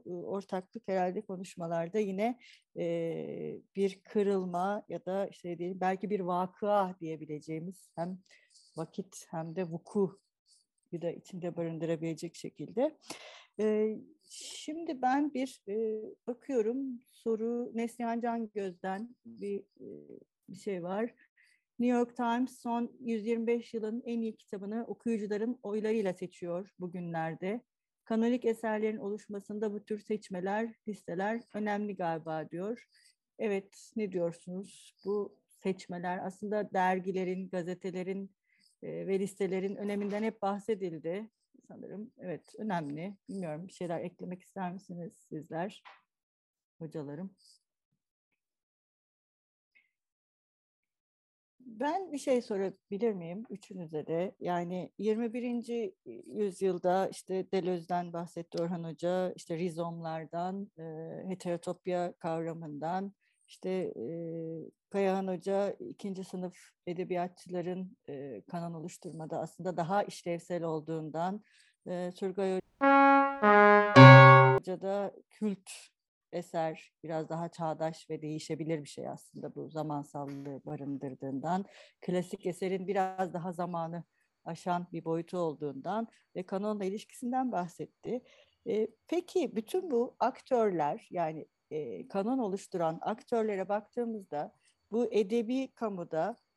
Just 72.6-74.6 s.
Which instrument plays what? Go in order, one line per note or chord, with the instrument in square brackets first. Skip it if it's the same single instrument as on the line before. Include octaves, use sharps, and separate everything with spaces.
[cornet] C#4
G#3
[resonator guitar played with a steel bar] C3 [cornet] C#5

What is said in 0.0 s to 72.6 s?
ortaklık herhalde konuşmalarda yine bir kırılma ya da işte diyelim belki bir vakıa diyebileceğimiz hem vakit hem de vuku da içinde barındırabilecek şekilde. E, şimdi ben bir e, bakıyorum soru Neslihan Can Göz'den bir, e, bir şey var. New York Times son 125 yılın en iyi kitabını okuyucuların oylarıyla seçiyor bugünlerde. Kanonik eserlerin oluşmasında bu tür seçmeler, listeler önemli galiba diyor. Evet, ne diyorsunuz? Bu seçmeler aslında dergilerin, gazetelerin e, ve listelerin öneminden hep bahsedildi sanırım. Evet, önemli. Bilmiyorum, bir şeyler eklemek ister misiniz sizler, hocalarım? Ben bir şey sorabilir miyim üçünüze de? Yani 21. yüzyılda işte Deleuze'den bahsetti Orhan Hoca, işte rizomlardan, e, heterotopya kavramından, işte e, Kayahan Hoca ikinci sınıf edebiyatçıların e, kanan oluşturmada aslında daha işlevsel olduğundan, e, Turgay